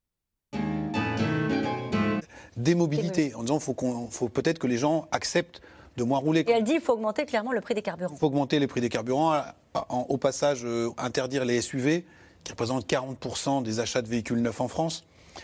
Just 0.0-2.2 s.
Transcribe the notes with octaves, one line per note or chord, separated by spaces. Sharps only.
D#2 G#3 D4
F2 A2 B3 C#4 A5
B2 D#3 A3 E4
C#4 F#4 F#5 G5
B2 C5 G#5
D2 G#2 F3 A3 E5